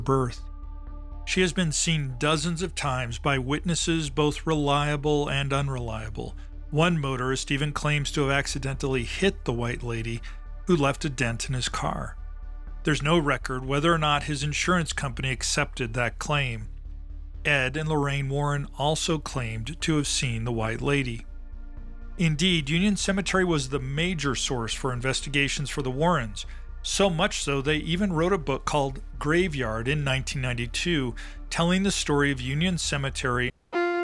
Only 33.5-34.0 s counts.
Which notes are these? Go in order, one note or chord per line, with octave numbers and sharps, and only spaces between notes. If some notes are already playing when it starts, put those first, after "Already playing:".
F4